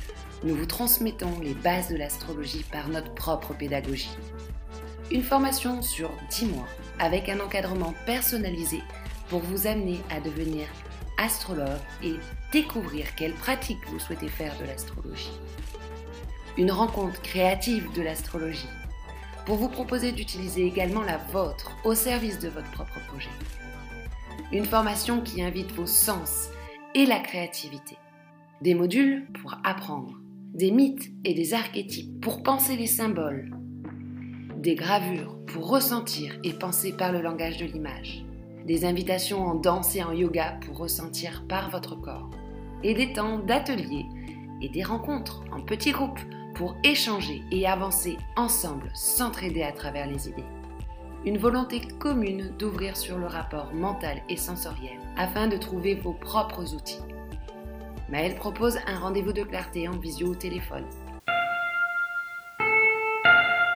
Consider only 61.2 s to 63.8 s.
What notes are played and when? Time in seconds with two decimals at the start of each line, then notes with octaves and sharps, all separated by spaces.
61.28 F5
62.60 A4
63.25 F5
63.39 F5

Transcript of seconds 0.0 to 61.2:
Nous vous transmettons les bases de l'astrologie par notre propre pédagogie. Une formation sur 10 mois avec un encadrement personnalisé pour vous amener à devenir astrologue et découvrir quelles pratiques vous souhaitez faire de l'astrologie. Une rencontre créative de l'astrologie pour vous proposer d'utiliser également la vôtre au service de votre propre projet. Une formation qui invite vos sens et la créativité. Des modules pour apprendre, des mythes et des archétypes pour penser les symboles, des gravures pour ressentir et penser par le langage de l'image, des invitations en danse et en yoga pour ressentir par votre corps, et des temps d'ateliers et des rencontres en petits groupes pour échanger et avancer ensemble, s'entraider à travers les idées. Une volonté commune d'ouvrir sur le rapport mental et sensoriel afin de trouver vos propres outils. Maëlle propose un rendez-vous de clarté en visio au téléphone.